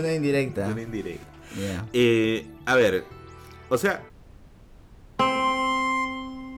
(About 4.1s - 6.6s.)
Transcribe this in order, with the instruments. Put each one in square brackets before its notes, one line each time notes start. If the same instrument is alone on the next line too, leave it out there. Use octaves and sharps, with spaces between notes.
[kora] C4 [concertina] C6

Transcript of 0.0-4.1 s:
una indirecta. Una indirecta. Eh, a ver, o sea,